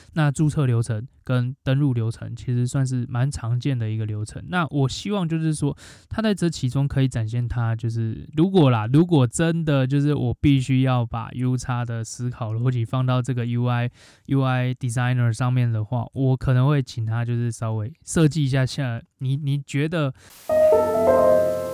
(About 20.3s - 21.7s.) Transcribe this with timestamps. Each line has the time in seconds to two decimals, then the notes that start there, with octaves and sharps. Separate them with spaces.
20.49 D#5
20.72 A4
20.94 E5
21.07 C5
21.17 D#5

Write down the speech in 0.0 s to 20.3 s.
那注册流程跟登录流程其实算是蛮常见的一个流程。那我希望就是说，它在这其中可以展现它就是如果啦，如果真的就是我必须要把 UX 的思考逻辑放到这个 UI UI designer 上面的话，我可能会请他就是稍微设计一下下你你觉得。